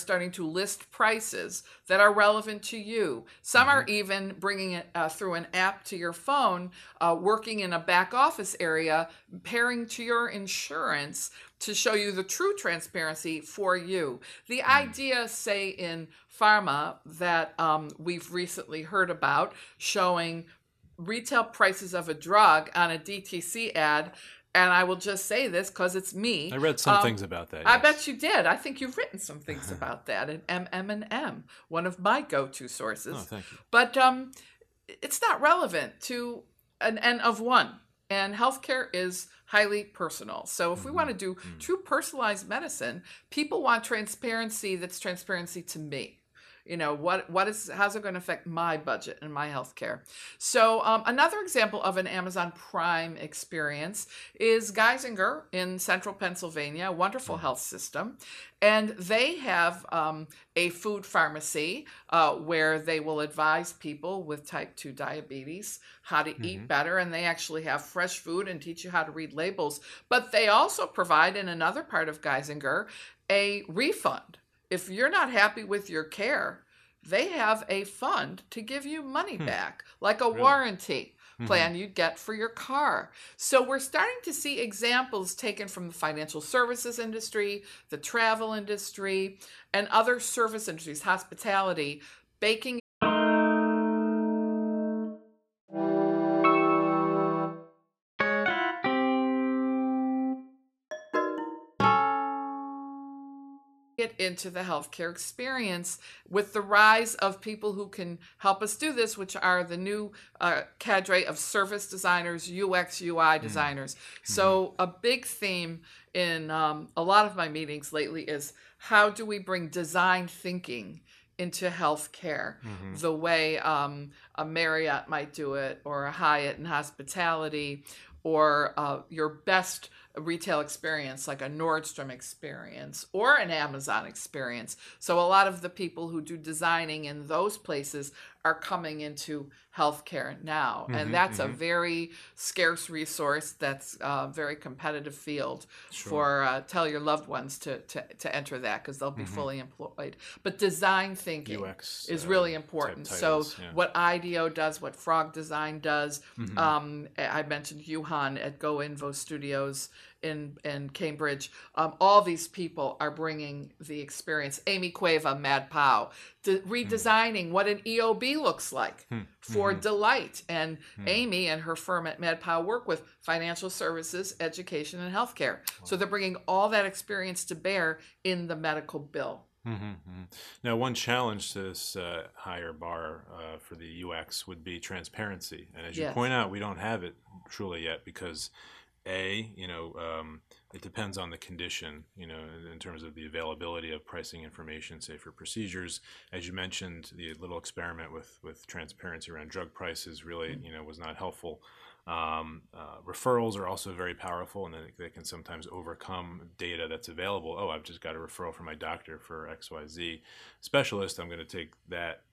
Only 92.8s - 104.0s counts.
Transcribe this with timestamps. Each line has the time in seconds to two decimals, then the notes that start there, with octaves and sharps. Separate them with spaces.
93.02 A3 D#4 A#4 C6
95.71 E3 G3
96.44 C#6 E6
98.20 G#3 C#5
98.46 E4 F4 F#5
98.84 C4 G4
100.91 D#5
101.14 D#4 F#4 A#4 B4 D5 D#5
101.38 E4
101.80 C#4 A4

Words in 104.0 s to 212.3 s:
it into the healthcare experience with the rise of people who can help us do this, which are the new uh, cadre of service designers, UX, UI designers. So, a big theme in um, a lot of my meetings lately is how do we bring design thinking into healthcare the way um, a Marriott might do it or a Hyatt in hospitality or uh, your best retail experience, like a Nordstrom experience or an Amazon experience. So, a lot of the people who do designing in those places are coming into healthcare now. Mm-hmm, and that's a very scarce resource, that's a very competitive field Sure. for uh, tell your loved ones to, to, to enter that because they'll be fully employed. But design thinking Mm-hmm. UX, is uh, really important. titles, so, yeah. what IDEO does, what Frog Design does, Mm-hmm. um, I mentioned Juhan at GoInvo Studios in in Cambridge. Um, all these people are bringing the experience. Amy Cueva, Mad Pow, de- hmm. redesigning what an EOB looks like hmm. for hmm. delight. And Amy and her firm at Mad Pow work with financial services, education, and healthcare. So they're bringing all that experience to bear in the medical bill. Now, one challenge to this uh, higher bar uh, for the UX would be transparency, and as you point out, we don't have it truly yet because a you know um, it depends on the condition you know in, in terms of the availability of pricing information say for procedures. As you mentioned the little experiment with with transparency around drug prices really you know was not helpful um, uh, referrals are also very powerful and they, they can sometimes overcome data that's available oh i've just got a referral from my doctor for xyz specialist i'm going to take that